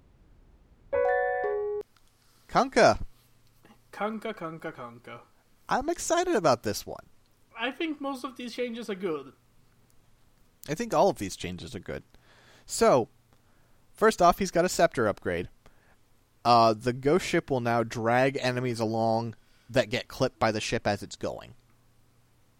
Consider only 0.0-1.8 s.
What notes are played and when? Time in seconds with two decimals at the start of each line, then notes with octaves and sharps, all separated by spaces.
0.93 B4 C#5
1.05 F#5 A6
1.44 G#4